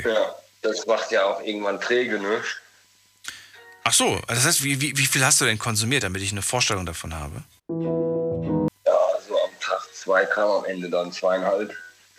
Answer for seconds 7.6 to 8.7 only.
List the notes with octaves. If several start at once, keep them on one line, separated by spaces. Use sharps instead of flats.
E3
B3 E4
E3
B3 E4
E2
D#3 G#3 B3 D#4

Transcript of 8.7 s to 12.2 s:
Ja, so am Tag zwei Gramm, am Ende dann zweieinhalb.